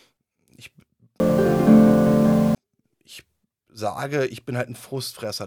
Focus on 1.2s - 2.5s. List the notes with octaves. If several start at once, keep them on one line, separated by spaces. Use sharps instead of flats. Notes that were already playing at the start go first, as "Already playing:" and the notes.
Already playing: F2 A3 D4 A4 C5
D3
G4
D3 F4
D4
C4 F4
F2 A3 D4
D3
D3
F2